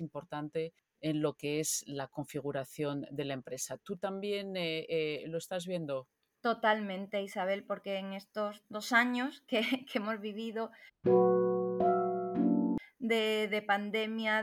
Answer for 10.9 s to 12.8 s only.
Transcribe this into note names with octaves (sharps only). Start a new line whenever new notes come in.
A#2 F#3 A3 F#4 B4
G3 F#4 E5 F5
F#3 A#3 C#4 D4 E4